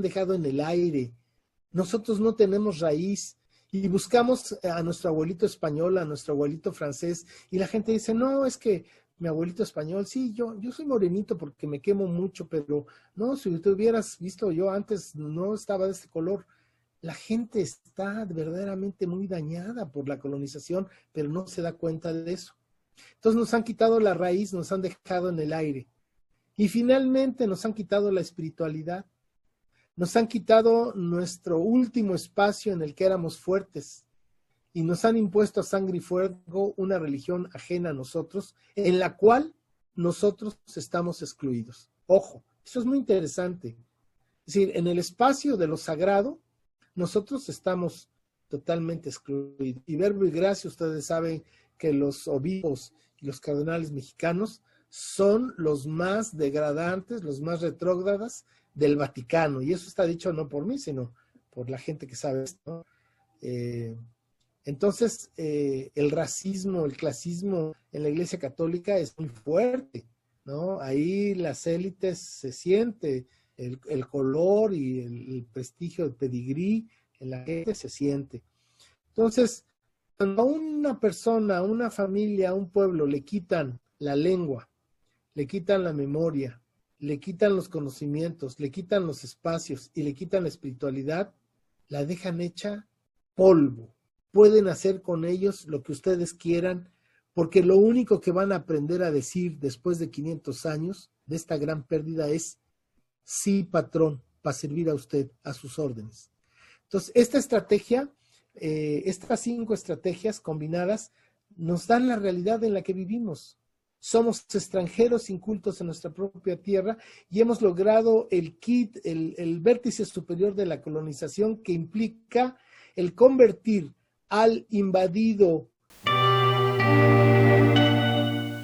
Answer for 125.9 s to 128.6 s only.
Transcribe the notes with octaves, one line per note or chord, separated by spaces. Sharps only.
B2 G4 D5
A#2 D4 G4
F#5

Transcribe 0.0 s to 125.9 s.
dejado en el aire. Nosotros no tenemos raíz y buscamos a nuestro abuelito español, a nuestro abuelito francés, y la gente dice, no, es que mi abuelito español, sí, yo, yo soy morenito porque me quemo mucho, pero no, si tú hubieras visto, yo antes no estaba de este color. La gente está verdaderamente muy dañada por la colonización, pero no se da cuenta de eso. Entonces nos han quitado la raíz, nos han dejado en el aire. Y finalmente nos han quitado la espiritualidad. Nos han quitado nuestro último espacio en el que éramos fuertes. Y nos han impuesto a sangre y fuego una religión ajena a nosotros, en la cual nosotros estamos excluidos. Ojo, eso es muy interesante. Es decir, en el espacio de lo sagrado, nosotros estamos totalmente excluidos. Y verbo y gracia, ustedes saben que los obispos y los cardenales mexicanos son los más degradantes, los más retrógradas del Vaticano. Y eso está dicho no por mí, sino por la gente que sabe esto. Eh, entonces, eh, el racismo, el clasismo en la Iglesia Católica es muy fuerte, ¿no? Ahí las élites se siente, el, color y el, el prestigio del pedigrí en la gente se siente. Entonces, cuando a una persona, a una familia, a un pueblo le quitan la lengua, le quitan la memoria, le quitan los conocimientos, le quitan los espacios y le quitan la espiritualidad, la dejan hecha polvo. Pueden hacer con ellos lo que ustedes quieran, porque lo único que van a aprender a decir después de 500 años de esta gran pérdida es, sí, patrón, para servir a usted, a sus órdenes. Entonces, esta estrategia eh, estas cinco estrategias combinadas nos dan la realidad en la que vivimos. Somos extranjeros incultos en nuestra propia tierra y hemos logrado el kit, el, vértice superior de la colonización que implica el convertir al invadido